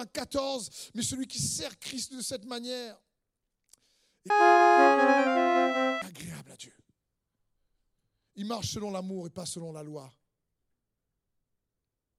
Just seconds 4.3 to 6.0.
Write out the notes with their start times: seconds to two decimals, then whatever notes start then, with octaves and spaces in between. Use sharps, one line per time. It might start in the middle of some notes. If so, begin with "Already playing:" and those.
Already playing: G#4 G#5
4.40 F4
4.59 G#4
4.78 C#4
4.97 C4 G#5
5.07 G#5
5.17 C4 G5
5.26 F5
5.35 F4 E5
5.55 C4
5.74 C4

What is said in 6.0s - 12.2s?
agréable à Dieu. Il marche selon l'amour et pas selon la loi.